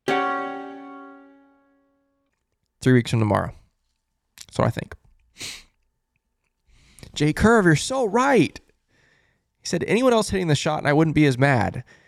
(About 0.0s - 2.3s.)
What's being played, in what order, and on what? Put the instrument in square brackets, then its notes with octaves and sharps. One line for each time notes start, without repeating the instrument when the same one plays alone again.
[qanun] C#4 [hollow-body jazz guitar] G4 D5 F#5